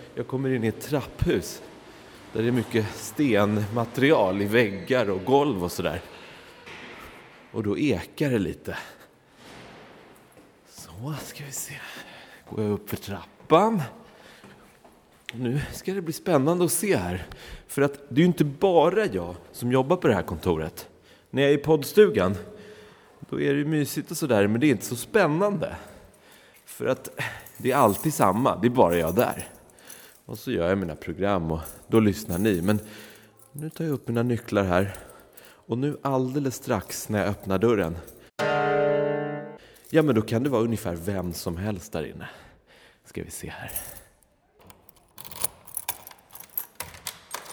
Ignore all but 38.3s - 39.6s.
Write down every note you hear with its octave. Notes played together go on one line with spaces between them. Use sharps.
D3 D#3 G#3